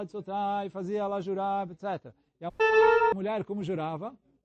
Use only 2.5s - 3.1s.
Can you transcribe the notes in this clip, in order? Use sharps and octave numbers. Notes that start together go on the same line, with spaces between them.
A4
A4
A#4